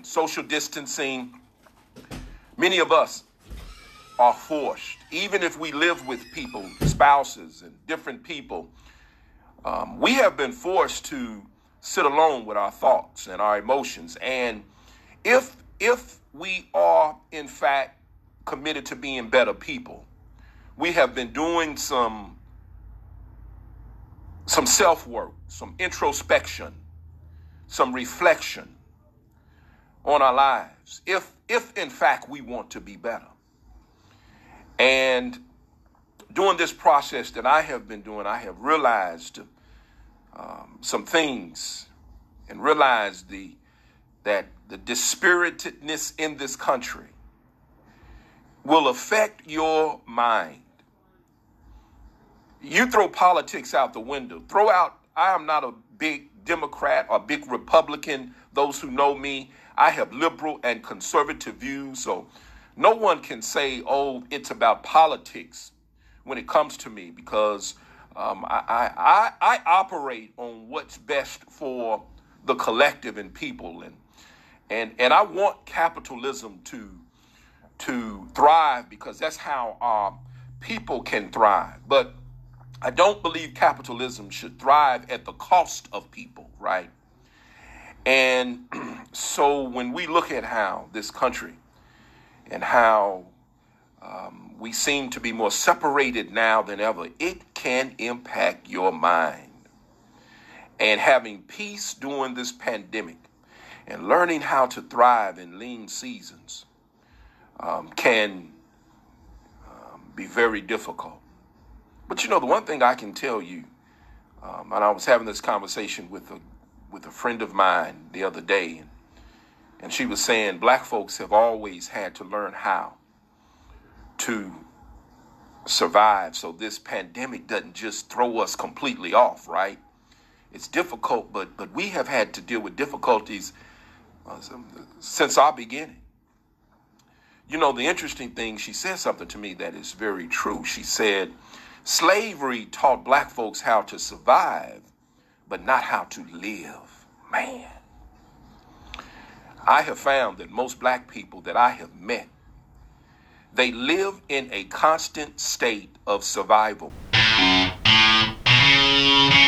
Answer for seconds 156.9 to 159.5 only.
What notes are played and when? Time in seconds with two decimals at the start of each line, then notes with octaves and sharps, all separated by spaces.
157.14 A2
157.38 F#2
157.86 A2
158.47 B2
158.60 C#3
159.32 C#3